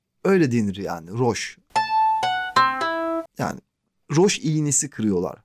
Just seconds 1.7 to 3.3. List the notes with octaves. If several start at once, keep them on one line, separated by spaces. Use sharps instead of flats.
A5
F#5
C4
E4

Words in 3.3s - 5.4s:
Yani Roş iğnesi kırıyorlar.